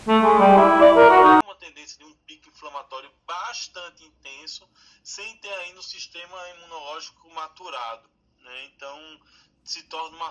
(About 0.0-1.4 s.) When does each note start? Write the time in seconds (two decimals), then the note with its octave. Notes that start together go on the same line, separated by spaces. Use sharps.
0.08 A3
0.23 G#3
0.39 G3
0.57 E4
0.80 D5
0.96 A#4
1.09 F#4
1.24 D#4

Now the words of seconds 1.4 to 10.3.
uma tendência de um pico inflamatório bastante intenso, sem ter ainda o sistema imunológico maturado. Né? Então, se torna uma